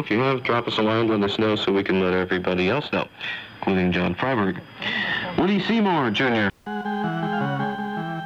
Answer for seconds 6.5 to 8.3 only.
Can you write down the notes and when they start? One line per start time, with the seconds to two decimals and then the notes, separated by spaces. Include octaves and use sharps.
6.66 G#3 F#5
6.85 G#3 G5
7.04 E3 F#5
7.22 G#3 G5
7.33 F5
7.41 C#3 F#5
7.59 G#3 G5
7.79 G#3
7.97 E3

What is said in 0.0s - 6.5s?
If you have, drop us a line, let us know so we can let everybody else know, including John Freiberg. Woody Seymour Jr.